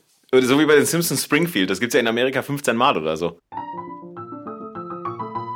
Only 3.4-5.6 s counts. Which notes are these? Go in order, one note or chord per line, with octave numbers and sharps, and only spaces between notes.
A5
D4 A#5
F3 B5
D4
F3
A#2 E6
D4
A3 D#6
A3
F3 E6
F3 D#6
A#2 C#6
A3 B5
A#2 B5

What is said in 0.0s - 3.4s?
so wie bei den Simpsons Springfield. Das gibt's ja in Amerika 15 Mal oder so.